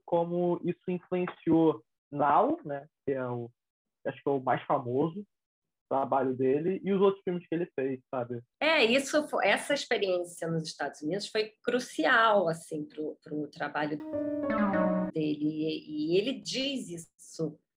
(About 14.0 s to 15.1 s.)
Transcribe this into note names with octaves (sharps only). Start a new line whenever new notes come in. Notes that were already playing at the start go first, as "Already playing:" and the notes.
Already playing: D#4 D#5
D4 D5
C#4 C#5
A3
G#3
G3
F#3 D#4 D#5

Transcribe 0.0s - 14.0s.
como isso influenciou Now, né, que é o, acho que é o mais famoso trabalho dele, e os outros filmes que ele fez, sabe? É, isso, essa experiência nos Estados Unidos foi crucial, assim, para o trabalho